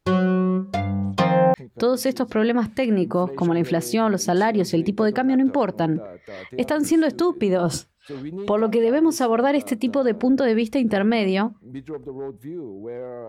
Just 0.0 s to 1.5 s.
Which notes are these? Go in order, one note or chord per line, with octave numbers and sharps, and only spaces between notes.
F#3
G2 F5
D#3 F3 C4